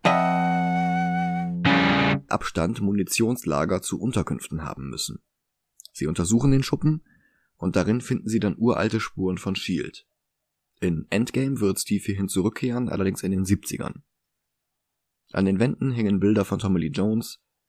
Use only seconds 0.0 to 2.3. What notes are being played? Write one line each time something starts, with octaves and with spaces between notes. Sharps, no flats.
F2 D#5 E5 F#5
C#3 G3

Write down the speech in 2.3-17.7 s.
Abstand Munitionslager zu Unterkünften haben müssen. Sie untersuchen den Schuppen und darin finden sie dann uralte Spuren von Shield. In Endgame wird Steve hierhin zurückkehren, allerdings in den 70ern. An den Wänden hängen Bilder von Tommy Lee Jones,